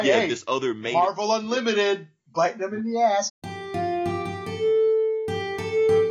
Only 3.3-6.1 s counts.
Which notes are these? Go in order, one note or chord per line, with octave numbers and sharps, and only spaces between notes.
G4
F4
G4
G4
A4
G4
A4
G4